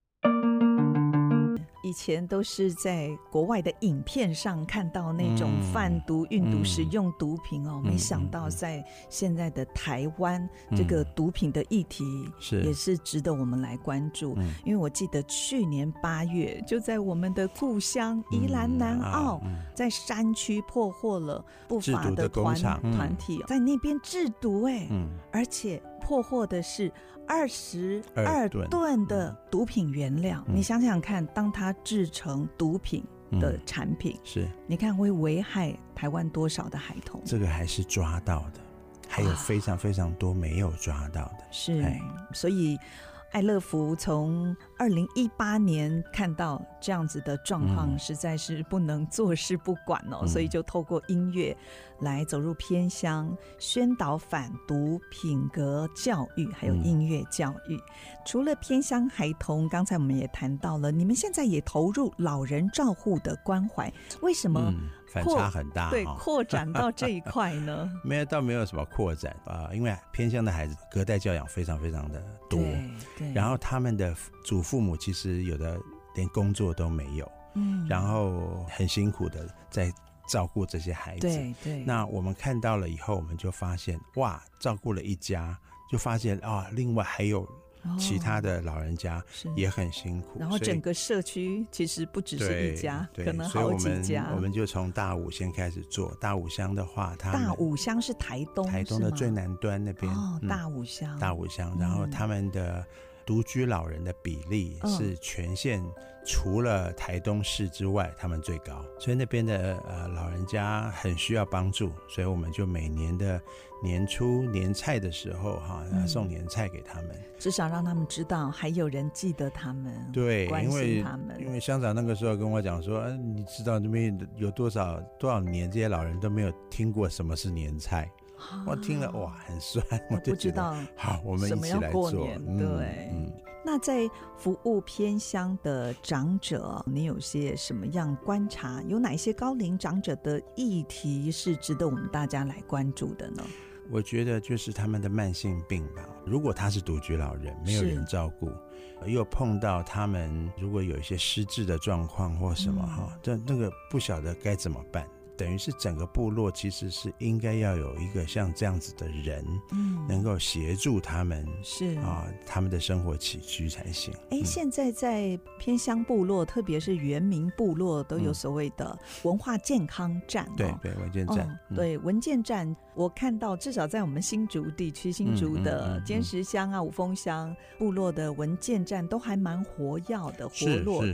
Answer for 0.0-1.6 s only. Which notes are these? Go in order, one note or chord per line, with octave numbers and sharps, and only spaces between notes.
A#3 D5
A#3
A#3
D3
D3
D3
A#3